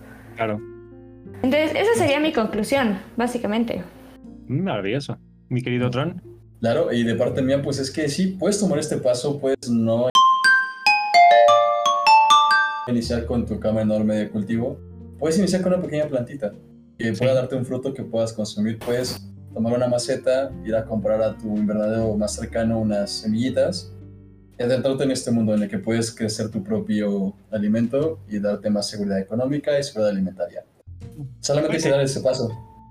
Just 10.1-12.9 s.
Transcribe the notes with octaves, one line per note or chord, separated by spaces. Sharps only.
C6
G6
G#5
F5
D5
D6
C#6
A5
D6
G6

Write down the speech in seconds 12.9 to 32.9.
iniciar con tu cama enorme de cultivo, puedes iniciar con una pequeña plantita que Sí. pueda darte un fruto que puedas consumir, puedes tomar una maceta, ir a comprar a tu invernadero más cercano unas semillitas y adentrarte en este mundo en el que puedes crecer tu propio alimento y darte más seguridad económica y seguridad alimentaria. Solamente hay que dar ese paso.